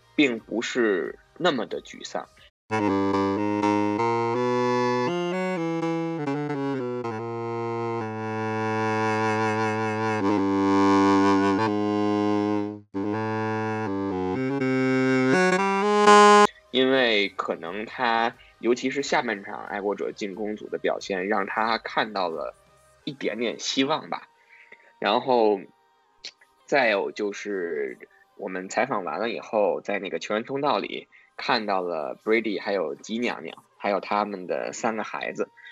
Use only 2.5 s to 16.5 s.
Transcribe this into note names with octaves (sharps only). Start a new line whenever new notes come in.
A2
G#2
G2
G2
G#2
G#2
A#2
B2
F3
F#3
E3
E3
D3
C#3
D3
D3
C#3
C3
B2
A#2
A2
A#2
A2
G2
G#2
G2
A2
G#2
G2
G#2
A2
G2
F#2
C3
C#3
C3
F#3
F#3
G3
G#3
G#3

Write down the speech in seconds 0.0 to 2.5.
并不是那么的沮丧，